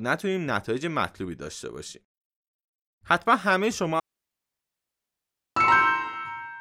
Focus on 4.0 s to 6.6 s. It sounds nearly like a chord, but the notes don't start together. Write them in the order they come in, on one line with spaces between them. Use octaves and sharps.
E6 C#7 C6 A#5 G6